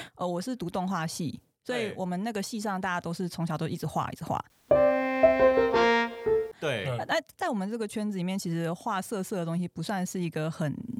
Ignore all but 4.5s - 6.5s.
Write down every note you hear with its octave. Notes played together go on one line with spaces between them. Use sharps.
C4 D5
E5
C5
A#4
F3 A#3 A#4
A4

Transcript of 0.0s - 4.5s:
呃，我是读动画系。所以我们那个系上，大家都是从小都一直画，一直画。